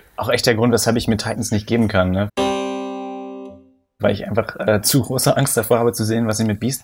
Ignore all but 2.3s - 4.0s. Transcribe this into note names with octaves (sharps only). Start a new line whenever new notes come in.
G3 C4